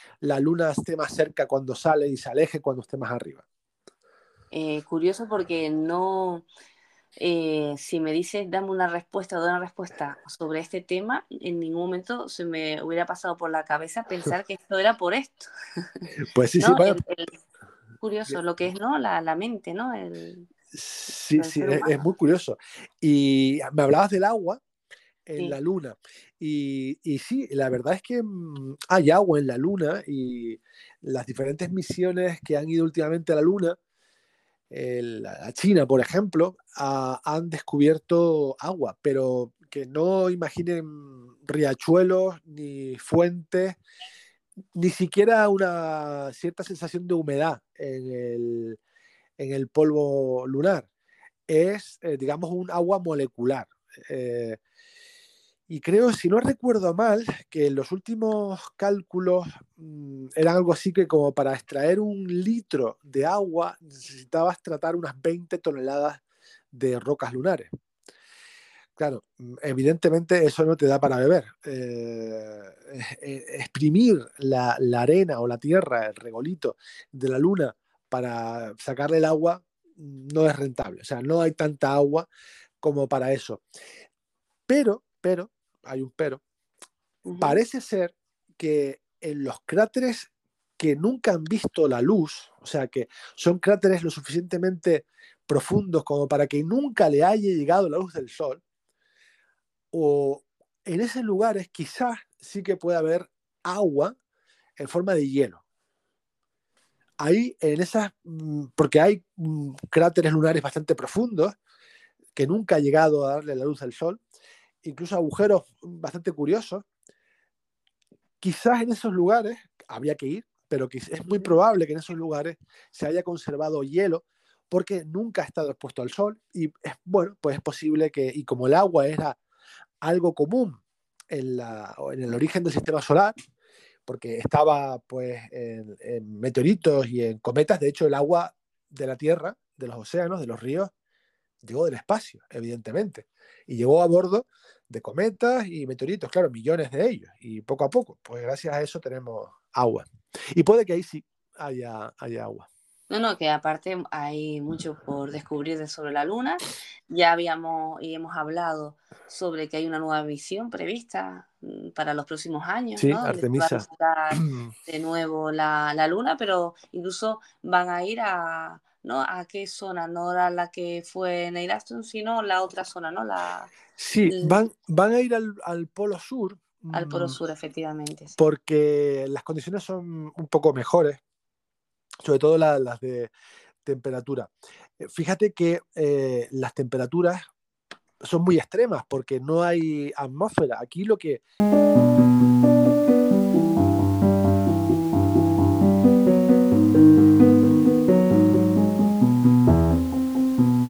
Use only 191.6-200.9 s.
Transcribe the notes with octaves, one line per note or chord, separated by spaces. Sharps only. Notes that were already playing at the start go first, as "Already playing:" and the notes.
Already playing: G#3
D4
B2
B2
B2
D4
D4
B3
G3
E3
G2
G2
G3
G2
E3
E3
G2
E3
G2
G3
B3
F#3
B3
G#2
D#3
G#2
B3
D#3
B3
F#3
G#2
F#3
G#3
G#3
B2
B2
E2
C4
C4
C4
B2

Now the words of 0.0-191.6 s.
la luna esté más cerca cuando sale y se aleje cuando esté más arriba. Eh, curioso porque no, eh, si me dices, dame una respuesta o una respuesta sobre este tema, en ningún momento se me hubiera pasado por la cabeza pensar que esto era por esto. Pues sí, sí, curioso lo que es, ¿no? La, la mente, ¿no? sí, sí, es, muy curioso. Y me hablabas del agua en la luna. Y, y, sí, la verdad es que mm, hay agua en la luna y las diferentes misiones que han ido últimamente a la luna la China, por ejemplo, han descubierto agua, pero que no imaginen riachuelos ni fuentes, ni siquiera una cierta sensación de humedad en el, polvo lunar. Es, eh, digamos, un agua molecular. Eh, y creo, si no recuerdo mal, que los últimos cálculos mm, eran algo así que como para extraer un litro de agua necesitabas tratar unas 20 toneladas de rocas lunares. Claro, mm, evidentemente eso no te da para beber. Eh, eh, exprimir la, la, arena o la tierra, el regolito de la luna para sacarle el agua mm, no es rentable. O sea, no hay tanta agua como para eso. Pero, pero, hay un pero, parece ser que en los cráteres que nunca han visto la luz, o sea que son cráteres lo suficientemente profundos como para que nunca le haya llegado la luz del sol, o en esos lugares quizás sí que puede haber agua en forma de hielo. Ahí, en esas, mm, porque hay mm, cráteres lunares bastante profundos que nunca ha llegado a darle la luz al sol, incluso agujeros bastante curiosos. Quizás en esos lugares habría que ir, pero es muy probable que en esos lugares se haya conservado hielo porque nunca ha estado expuesto al sol y es bueno, pues es posible que, y como el agua era algo común en, el origen del sistema solar, porque estaba pues en, meteoritos y en cometas, de hecho el agua de la Tierra, de los océanos, de los ríos, llegó del espacio, evidentemente, y llegó a bordo de cometas y meteoritos, claro, millones de ellos, y poco a poco, pues gracias a eso tenemos agua. Y puede que ahí sí haya, haya agua. No, no, que aparte hay mucho por descubrir sobre la Luna. Ya habíamos y hemos hablado sobre que hay una nueva misión prevista mm, para los próximos años, sí, ¿no? Artemisa. de nuevo la, la, Luna, pero incluso van a ir a, ¿no? ¿A qué zona? No era la que fue Neil Armstrong, sino la otra zona, ¿no? La, sí, van, van a ir al, al Polo Sur. Al Polo mm, Sur, efectivamente. Porque las condiciones son un poco mejores, sobre todo las de temperatura. Eh, fíjate que eh, las temperaturas son muy extremas porque no hay atmósfera. Aquí lo que